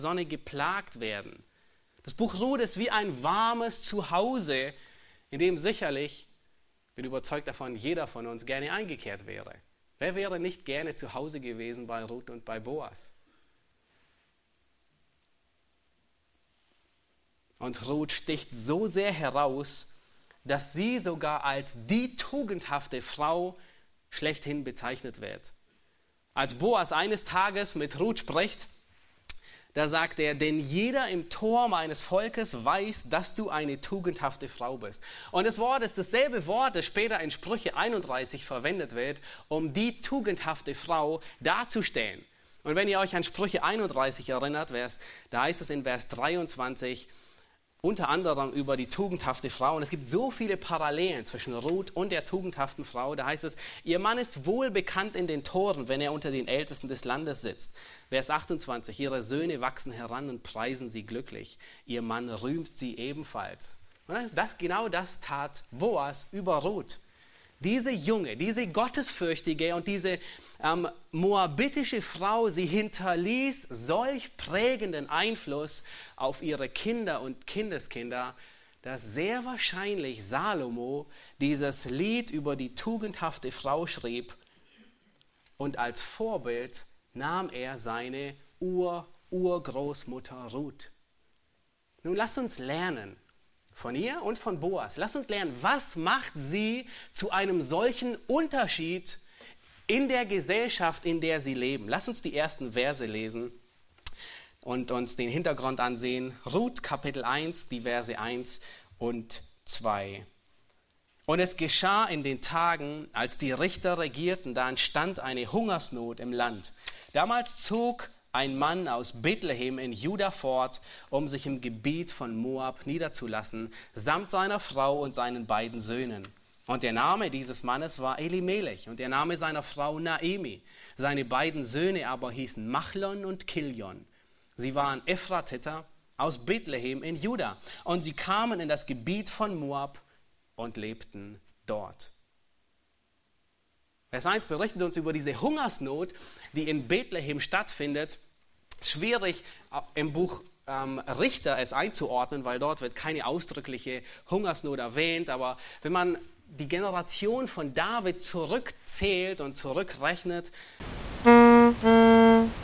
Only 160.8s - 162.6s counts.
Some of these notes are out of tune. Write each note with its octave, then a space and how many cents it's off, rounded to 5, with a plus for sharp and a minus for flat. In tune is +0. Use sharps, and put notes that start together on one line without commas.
A#3 +30
A#3 -45